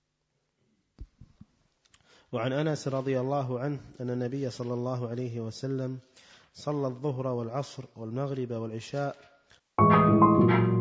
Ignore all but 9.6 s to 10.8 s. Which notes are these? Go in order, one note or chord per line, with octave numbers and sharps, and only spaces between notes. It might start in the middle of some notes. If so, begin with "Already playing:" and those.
A2 E3 G#3 C#6
D#6
A2 E3 G#3
C6
A#2 F#3